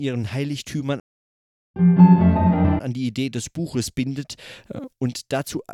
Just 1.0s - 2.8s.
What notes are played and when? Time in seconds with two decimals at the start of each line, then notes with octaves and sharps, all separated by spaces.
1.76 F3 G4
1.96 F3 F#3 C#4 G#4 D#5 A5
2.18 F2 A3 C#4 C#5 E5
2.35 F#2 D#4 D#5 A5
2.51 C4 D4 A#4 G5
2.64 D3 C4 D4 E4 D5 G5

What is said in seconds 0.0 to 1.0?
ihren Heiligtümern